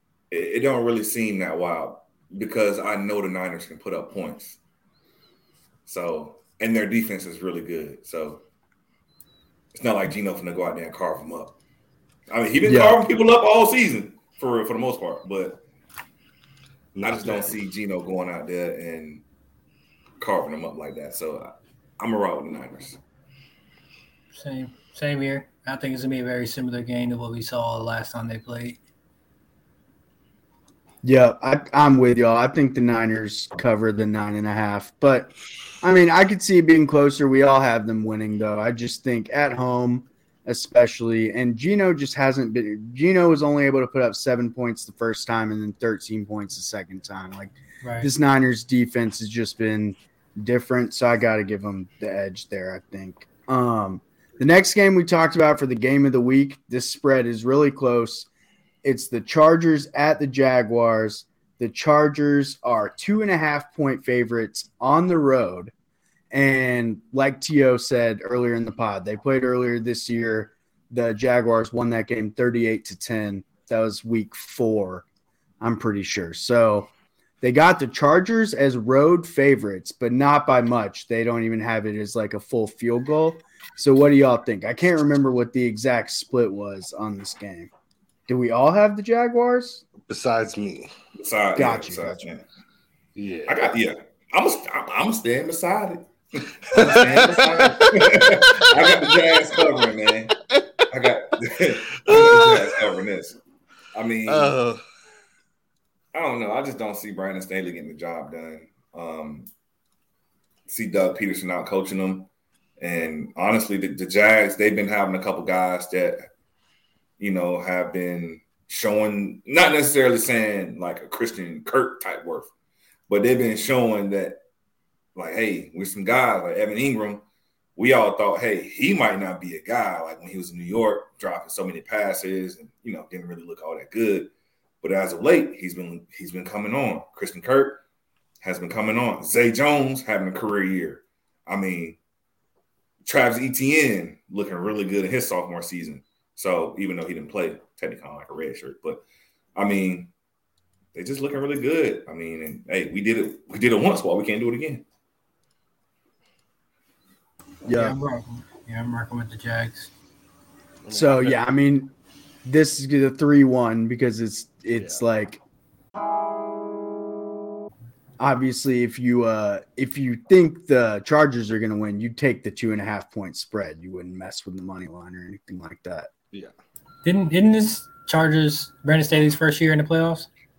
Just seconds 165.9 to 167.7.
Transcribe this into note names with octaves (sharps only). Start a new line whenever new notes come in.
G3 G#3 E4 G#4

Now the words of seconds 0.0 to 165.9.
it, it don't really seem that wild because I know the Niners can put up points. So and their defense is really good. So it's not like Geno's gonna go out there and carve them up. I mean, he's been Yeah. carving people up all season for for the most part, but I just don't see Geno going out there and carving them up like that. So I, I'm a rock with the Niners. Same, same here. I think it's gonna be a very similar game to what we saw last time they played. Yeah, I, I'm with y'all. I think the Niners cover the nine and a half, but I mean, I could see it being closer. We all have them winning, though. I just think at home, especially, and Geno just hasn't been. Geno was only able to put up seven points the first time, and then 13 points the second time. Like Right. this Niners defense has just been different, so I got to give them the edge there. I think. Um, the next game we talked about for the game of the week, this spread is really close. It's the Chargers at the Jaguars. The Chargers are two and a half point favorites on the road. And like T.O. said earlier in the pod, they played earlier this year. The Jaguars won that game 38 to 10. That was week four, I'm pretty sure. So they got the Chargers as road favorites, but not by much. They don't even have it as like a full field goal. So what do y'all think? I can't remember what the exact split was on this game. Do we all have the Jaguars? Besides me. Beside, Got yeah, you, beside got you. Yeah. I got yeah. I'm a, I'm, I'm staying beside it. I'm staying beside it. I got the Jazz covering, man. I got, I got the Jazz covering this. I mean, Uh, I don't know. I just don't see Brandon Staley getting the job done. Um, see Doug Pederson out coaching them, and honestly, the, the Jags they've been having a couple guys that you know have been showing not necessarily saying like a Christian Kirk type worth, but they've been showing that like, hey, with some guys like Evan Engram, we all thought, hey, he might not be a guy like when he was in New York, dropping so many passes and you know didn't really look all that good. But as of late, he's been he's been coming on. Christian Kirk has been coming on. Zay Jones having a career year. I mean, Travis Etienne looking really good in his sophomore season. So even though he didn't play technically on like a red shirt, but I mean, they just looking really good. I mean, and hey, we did it. We did it once. Why we can't do it again? Yeah. I'm rocking. Yeah, I'm working with the Jags. So yeah, I mean, this is the three one because it's it's Yeah. like